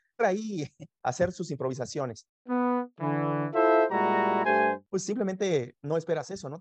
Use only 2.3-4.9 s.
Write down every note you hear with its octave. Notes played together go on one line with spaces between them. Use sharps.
B3
D3 E3
E4 F4 A4 C5 E5
A#2 G3 G#3 E4 F#4 A#5
G2 A3 G4 C5 G#5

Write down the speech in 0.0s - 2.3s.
ahí hacer sus improvisaciones.